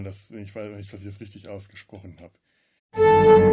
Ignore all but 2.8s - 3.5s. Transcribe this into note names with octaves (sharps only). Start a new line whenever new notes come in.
G1 F#2 D#3 A4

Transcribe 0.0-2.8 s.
das, ich weiß nicht, was ich jetzt richtig ausgesprochen habe.